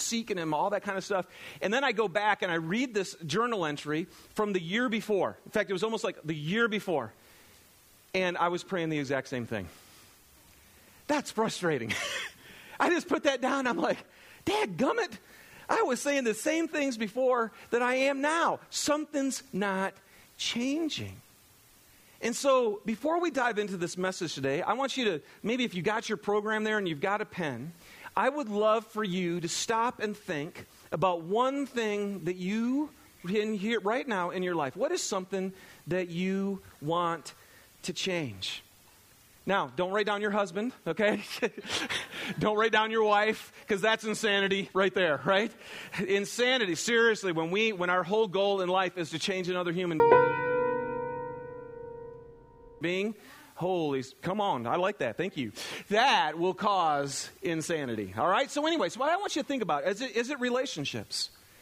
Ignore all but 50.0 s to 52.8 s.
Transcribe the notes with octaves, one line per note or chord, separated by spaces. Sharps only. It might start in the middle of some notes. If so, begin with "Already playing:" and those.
Already playing: A#4
B4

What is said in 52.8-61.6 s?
being, holy come on, I like that, thank you. That will cause insanity. All right? So anyway, so what I want you to think about is it, is it relationships?